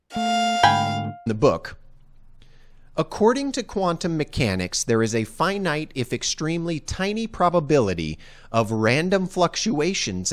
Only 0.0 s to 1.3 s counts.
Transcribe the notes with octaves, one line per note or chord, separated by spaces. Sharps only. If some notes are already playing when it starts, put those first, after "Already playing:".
A3 F5
G#2 D3 A3 G5 G#5 B5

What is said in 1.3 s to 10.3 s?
the book. According to quantum mechanics, there is a finite, if extremely tiny, probability of random fluctuations